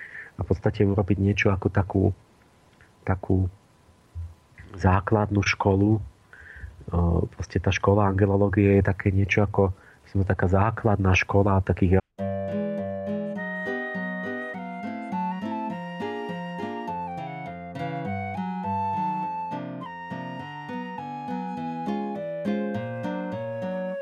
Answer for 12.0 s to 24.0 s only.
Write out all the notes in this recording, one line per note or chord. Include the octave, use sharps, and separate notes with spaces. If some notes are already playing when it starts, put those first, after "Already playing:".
G2 D5
E3 G#3
G2
E3 G#3
F#3 D#5
B3 D4 G4 B4
F#3
B3 D4 G4 B4
F#3 F5 F#5
A3 C4 E4
F#3 A5
A#5
A3 C4 E4
A5
F3 A#5
A#3 D4 F4 G#4
F3
A#3 D4 F4 G#4
F2 A5
G5
C#3 E3
F#5
F2 F5
C#3 E3 F5
G2 F#5
D#3 F#3 G#5
G2 A5
D#3 F#3
F2
C3 F3 A#3 D4
F2 A#5 C6
C3 F3 A#3 D4
D3
F#3 B3
D3 G#5
F#3 B3
E3
G#3 C#4 F4
E3 D5
G#3 C#4 F4 C5
A#2
F#3 A#3 D4
A#2 C#5
F#3 A#3 D4